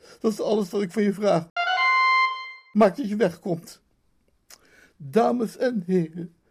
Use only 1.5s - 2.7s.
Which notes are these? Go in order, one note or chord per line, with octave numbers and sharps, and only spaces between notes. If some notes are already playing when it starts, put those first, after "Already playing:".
F5
F#5
C6